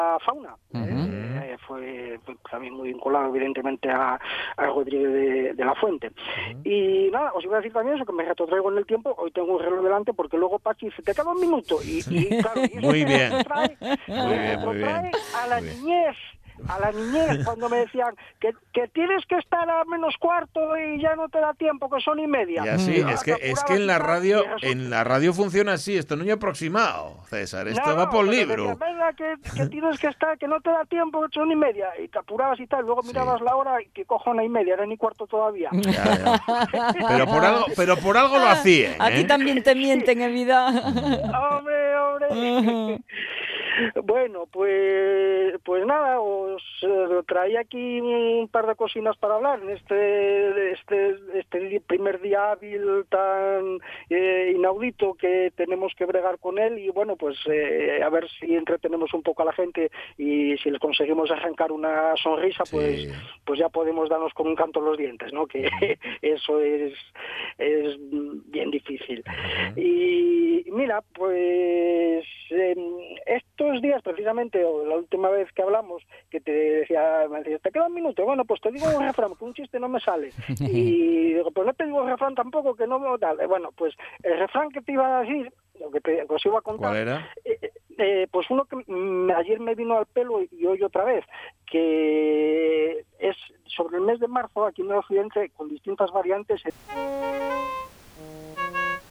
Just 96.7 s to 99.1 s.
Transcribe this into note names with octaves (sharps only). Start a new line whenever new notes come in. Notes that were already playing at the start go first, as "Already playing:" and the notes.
G#4
C#4 A#4
A#4
G#4
A#4
C5
D#3
F3 C#5
C#5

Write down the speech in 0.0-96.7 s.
Fauna. Eh, fue, fue también muy vinculado, evidentemente, a, a Rodríguez de, de la Fuente. Y nada, os iba a decir también eso, que me retrotraigo en el tiempo. Hoy tengo un reloj delante porque luego Pachi dice, te queda un minuto. Y, y claro, y eso Muy bien. retrotrae- Muy bien, muy bien. retrotrae a la Muy bien. niñez. A la niñez, cuando me decían que, que tienes que estar a menos cuarto y ya no te da tiempo, que son y media. Y así, es que, es que en la radio, en la radio funciona así, esto no es aproximado, César, esto no, va por libro. Venga, que, que tienes que estar, que no te da tiempo, que son y media, y te apurabas y tal, luego mirabas la hora y que cojona y media, era ni cuarto todavía. Ya, ya. Pero por algo, pero por algo lo hacían. ¿eh? también te mienten, en vida. hombre, hombre. bueno, pues, pues nada, os eh, traía aquí un par de cocinas para hablar en este, este, este primer día hábil tan eh, inaudito que tenemos que bregar con él y bueno, pues eh, a ver si entretenemos un poco a la gente y si les conseguimos arrancar una sonrisa, pues, Sí. pues ya podemos darnos con un canto en los dientes, ¿no? Que eso es, es bien difícil. Y mira, pues em, estos días precisamente, o la última vez que hablamos, que te decía, me decías, te queda un minuto, bueno, pues te digo un refrán, que un chiste no me sale. Y digo, pues no te digo el refrán tampoco, que no tal. Eh, Bueno, pues el refrán que te iba a decir, lo que, te, que os iba a contar, ¿Cuál era? eh, eh, pues uno que ayer me vino al pelo y hoy otra vez, que es sobre el mes de marzo, aquí en el occidente, con distintas variantes, se